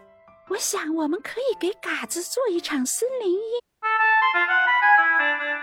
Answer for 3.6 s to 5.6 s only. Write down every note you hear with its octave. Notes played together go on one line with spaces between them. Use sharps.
A4
A5
C6
F4
F#5
B5
G#5
E4
D4
D4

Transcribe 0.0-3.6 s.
我想，我们可以给嘎子做一场森林音